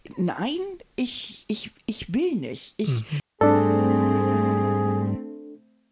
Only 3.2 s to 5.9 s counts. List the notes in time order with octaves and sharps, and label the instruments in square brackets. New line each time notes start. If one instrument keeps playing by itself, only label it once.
[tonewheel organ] G#2 G3 [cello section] A3 C4 [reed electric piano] D4 A4 [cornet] G#4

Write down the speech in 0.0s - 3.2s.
nein, ich, ich, ich will nicht. Ich, Mhm.